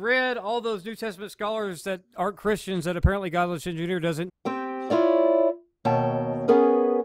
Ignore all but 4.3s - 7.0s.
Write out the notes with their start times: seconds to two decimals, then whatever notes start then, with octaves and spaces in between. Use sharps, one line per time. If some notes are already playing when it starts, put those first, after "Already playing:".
4.45 C4 G4 G5
4.90 E4 F4 C#5 D5
5.85 D#2 B2 C#5 G5 A5
6.48 B3 C#4 G#4 A#4 B4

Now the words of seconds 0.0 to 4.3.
read all those New Testament scholars that aren't Christians that apparently Godless Engineer doesn't